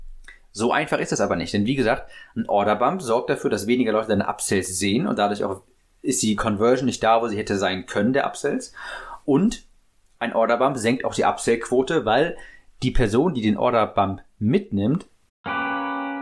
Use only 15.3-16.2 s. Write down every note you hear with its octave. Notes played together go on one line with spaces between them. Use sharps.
A#3 C#4 G4 B4